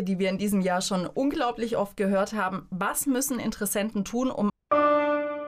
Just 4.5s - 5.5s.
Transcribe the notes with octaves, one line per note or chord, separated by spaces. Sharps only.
D4 D5 D6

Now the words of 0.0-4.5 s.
die wir in diesem Jahr schon unglaublich oft gehört haben. Was müssen Interessenten tun, um